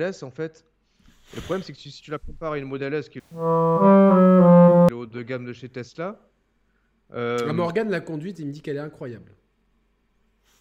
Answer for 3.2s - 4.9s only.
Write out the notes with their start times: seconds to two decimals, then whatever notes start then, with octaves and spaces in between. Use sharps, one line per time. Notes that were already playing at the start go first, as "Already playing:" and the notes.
3.34 E3
3.79 G3
4.09 F#3
4.40 F3
4.69 F3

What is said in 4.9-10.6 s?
le haut de gamme de chez Tesla, euh, Ah, Morgan l'a conduite, il me dit qu'elle est incroyable.